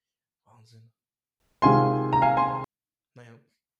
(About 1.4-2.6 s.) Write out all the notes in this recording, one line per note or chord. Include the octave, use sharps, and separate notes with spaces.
C3 D#3 G#3 C4 F4 G#5 C6
A#5
F5 G#5
G#5 C6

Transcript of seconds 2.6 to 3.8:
Naja.